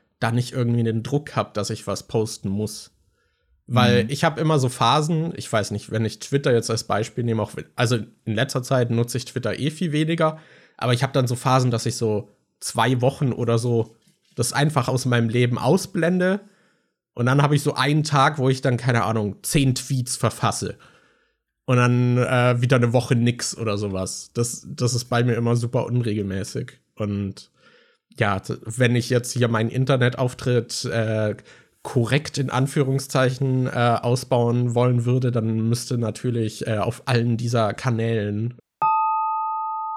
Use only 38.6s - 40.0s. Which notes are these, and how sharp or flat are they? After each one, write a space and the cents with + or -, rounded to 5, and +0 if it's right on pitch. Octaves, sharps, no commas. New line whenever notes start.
A5 +0 D#6 +0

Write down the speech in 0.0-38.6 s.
da nicht irgendwie den Druck habe, dass ich was posten muss. Weil mhm. ich habe immer so Phasen, ich weiß nicht, wenn ich Twitter jetzt als Beispiel nehme, auch also in letzter Zeit nutze ich Twitter eh viel weniger, aber ich habe dann so Phasen, dass ich so zwei Wochen oder so das einfach aus meinem Leben ausblende. Und dann habe ich so einen Tag, wo ich dann, keine Ahnung, zehn Tweets verfasse. Und dann äh, wieder eine Woche nix oder sowas. Das, das ist bei mir immer super unregelmäßig. Und ja, wenn ich jetzt hier meinen Internetauftritt äh, korrekt in Anführungszeichen äh, ausbauen wollen würde, dann müsste natürlich äh, auf allen dieser Kanälen